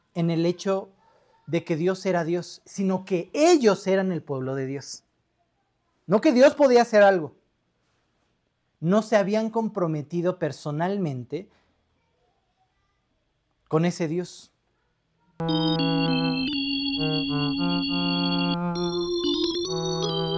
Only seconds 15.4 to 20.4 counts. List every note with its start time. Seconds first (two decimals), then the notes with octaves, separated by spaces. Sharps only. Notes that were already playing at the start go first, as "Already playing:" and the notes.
Already playing: E3
15.49 D#4
15.79 C#4
16.08 C4
16.48 D4
16.53 C#4
16.97 D#3
17.28 D3
17.57 F3
17.87 F3
18.75 F4
19.24 D4
19.34 D#4
19.44 E4
19.55 F4
19.65 E3 F#4
20.03 G#4
20.09 G4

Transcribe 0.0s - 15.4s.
en el hecho de que Dios era Dios, sino que ellos eran el pueblo de Dios. No que Dios podía hacer algo, no se habían comprometido personalmente con ese Dios,